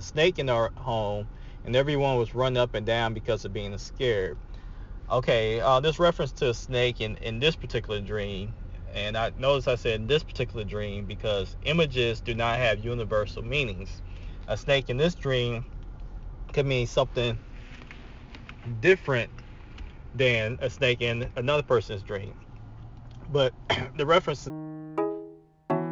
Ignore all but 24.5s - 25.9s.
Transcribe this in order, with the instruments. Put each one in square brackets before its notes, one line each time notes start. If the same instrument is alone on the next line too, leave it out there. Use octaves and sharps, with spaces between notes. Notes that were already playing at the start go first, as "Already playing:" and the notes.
Already playing: [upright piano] D#3
[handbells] E4 G#4 D#5 G#5
[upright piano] E3 [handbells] B3 F#4 C#5 E5 A5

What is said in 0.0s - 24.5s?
snake in our home, and everyone was run up and down because of being scared. Okay, uh, this reference to a snake in, in this particular dream, and I notice I said in this particular dream because images do not have universal meanings. A snake in this dream could mean something different than a snake in another person's dream. But the reference to